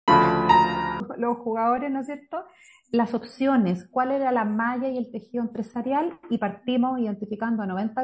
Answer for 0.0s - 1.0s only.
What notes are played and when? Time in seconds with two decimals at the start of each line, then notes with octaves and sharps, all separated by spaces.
0.08 D2 C#3 F3 A3 B5
0.49 A#5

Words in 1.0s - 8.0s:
los jugadores, ¿no es cierto?, las opciones, cuál era la malla y el tejido empresarial y partimos identificando a 90